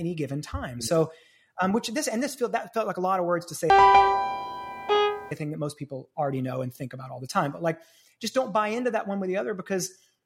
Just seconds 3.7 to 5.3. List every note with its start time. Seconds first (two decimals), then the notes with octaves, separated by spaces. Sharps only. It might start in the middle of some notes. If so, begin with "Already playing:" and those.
Already playing: G4 G5
3.79 B5
3.95 G5
4.89 G#4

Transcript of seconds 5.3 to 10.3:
a thing that most people already know and think about all the time. But like just don't buy into that one with the other because